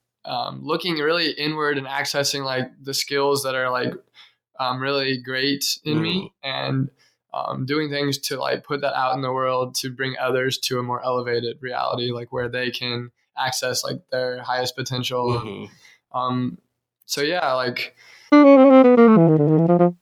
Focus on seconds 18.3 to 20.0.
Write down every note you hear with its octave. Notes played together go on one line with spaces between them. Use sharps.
D4
C#4
C4
C#4
C4
B3
A#3
A3
E3
D#3
D3
D#3
E3
F3
F3